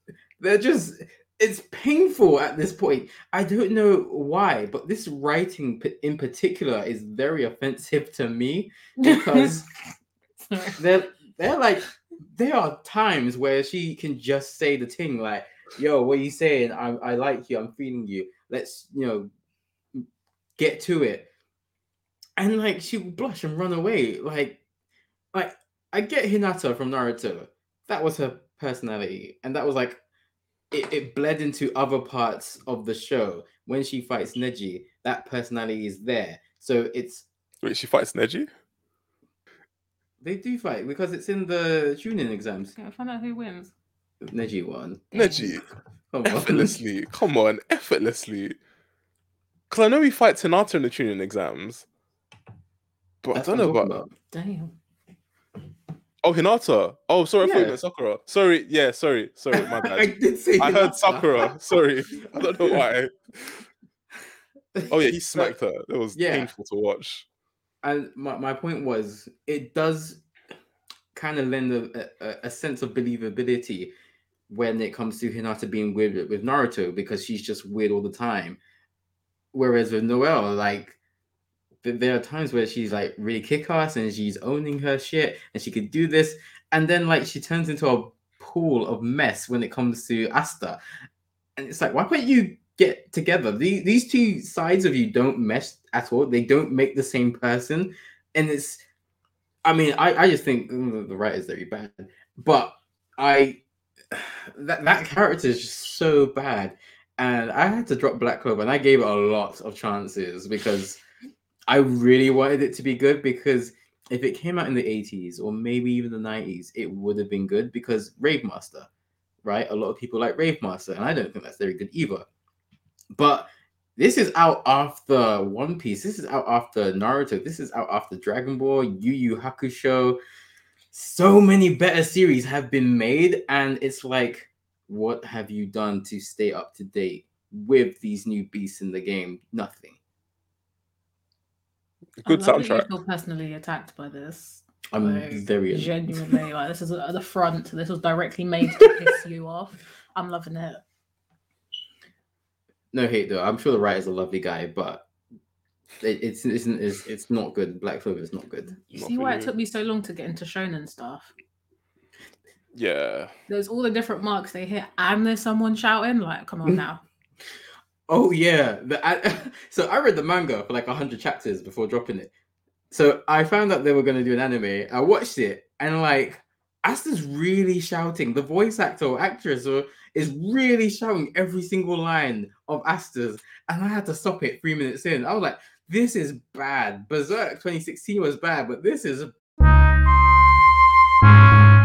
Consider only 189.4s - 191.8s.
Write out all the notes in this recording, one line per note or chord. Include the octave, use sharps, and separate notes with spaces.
C#2 D#4
C6
G#2 C#4
G#2